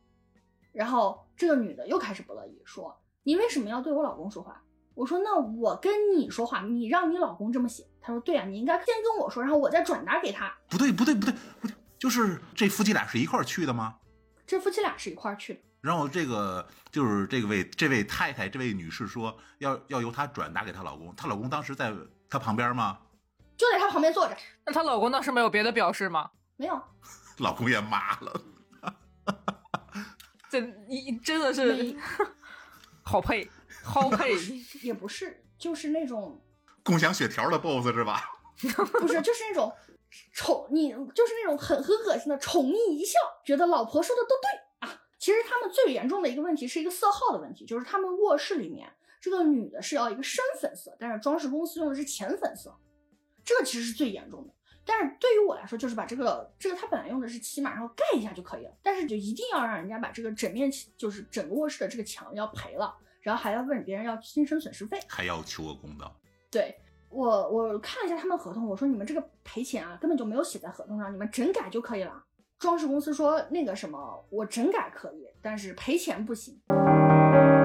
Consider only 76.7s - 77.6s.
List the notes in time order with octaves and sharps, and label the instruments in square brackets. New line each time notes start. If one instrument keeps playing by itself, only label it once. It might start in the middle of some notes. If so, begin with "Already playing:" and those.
Already playing: [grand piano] D#3 G3 C#4
D#3
D#3
C#4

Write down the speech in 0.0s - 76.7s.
然后这个女的又开始不乐意，说你为什么要对我老公说话？我说那我跟你说话，你让你老公这么写。她说对啊，你应该先跟我说，然后我再转达给他。不对不对不对不对，就是这夫妻俩是一块儿去的吗？这夫妻俩是一块儿去的。然后这个就是这位这位太太这位女士说要要由她转达给她老公，她老公当时在她旁边吗？就在她旁边坐着。那她老公当时没有别的表示吗？没有。老公也麻了。这你真的是好配。好配也不是，就是那种 共享血条的 boss 是吧？不是，就是那种宠你，就是那种很很恶心的宠溺一笑，觉得老婆说的都对啊。其实他们最严重的一个问题是一个色号的问题，就是他们卧室里面这个女的是要一个深粉色，但是装饰公司用的是浅粉色，这个其实是最严重的。但是对于我来说，就是把这个这个他本来用的是漆嘛，然后盖一下就可以了，但是就一定要让人家把这个整面就是整个卧室的这个墙要赔了。然后还要问别人要精神损失费，还要求个公道。对我，我看了一下他们合同，我说你们这个赔钱啊，根本就没有写在合同上，你们整改就可以了。装饰公司说那个什么，我整改可以，但是赔钱不行。